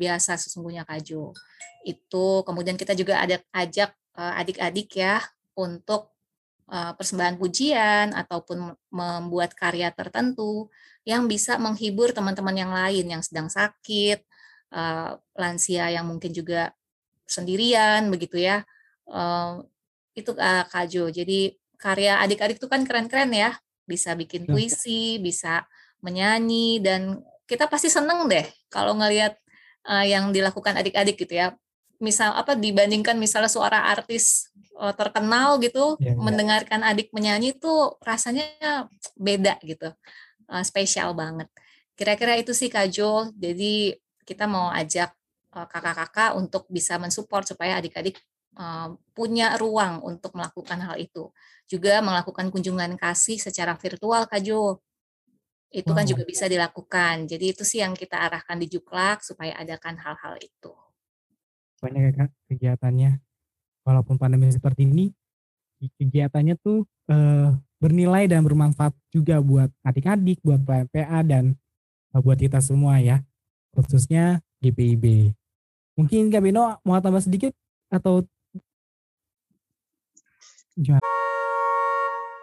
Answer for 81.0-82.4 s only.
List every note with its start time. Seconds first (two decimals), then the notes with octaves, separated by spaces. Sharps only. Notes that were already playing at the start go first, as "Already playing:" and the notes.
81.03 A#4 C#5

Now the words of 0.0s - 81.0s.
biasa sesungguhnya Kajo. Itu kemudian kita juga ada ajak uh, adik-adik ya untuk uh, persembahan pujian ataupun membuat karya tertentu yang bisa menghibur teman-teman yang lain yang sedang sakit, uh, lansia yang mungkin juga sendirian begitu ya. Itu Kajo. Jadi karya adik-adik itu kan keren-keren ya. Bisa bikin ya. puisi, bisa menyanyi dan kita pasti seneng deh kalau ngelihat uh, yang dilakukan adik-adik gitu ya. Misal apa dibandingkan misalnya suara artis uh, terkenal gitu yeah. mendengarkan adik menyanyi itu rasanya beda gitu. Uh, spesial banget. Kira-kira itu sih Kak Jo. Jadi kita mau ajak kakak-kakak untuk bisa mensupport supaya adik-adik uh, punya ruang untuk melakukan hal itu. Juga melakukan kunjungan kasih secara virtual Kak Jo itu wow. kan juga bisa dilakukan. Jadi itu sih yang kita arahkan di Juklak supaya adakan hal-hal itu. Banyak ya kak kegiatannya. Walaupun pandemi seperti ini, kegiatannya tuh eh, bernilai dan bermanfaat juga buat adik-adik, buat PA dan eh, buat kita semua ya. Khususnya GPIB. Mungkin Kak Bino mau tambah sedikit atau gimana?